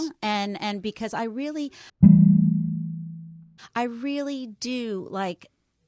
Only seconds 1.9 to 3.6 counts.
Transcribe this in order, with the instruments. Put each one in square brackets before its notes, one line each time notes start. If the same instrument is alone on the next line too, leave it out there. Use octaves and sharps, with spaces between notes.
[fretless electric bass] E3 G3 A3